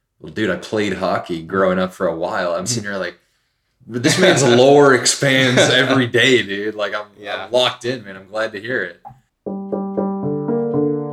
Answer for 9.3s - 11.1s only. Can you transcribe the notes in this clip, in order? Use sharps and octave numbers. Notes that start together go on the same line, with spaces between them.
G3
G3
G3
D3
A#3
D3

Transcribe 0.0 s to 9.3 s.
well, dude, I played hockey growing up for a while. I'm sitting here like, this man's lore expands every day, dude. Like I'm, Yeah. I'm locked in, man. I'm glad to hear it.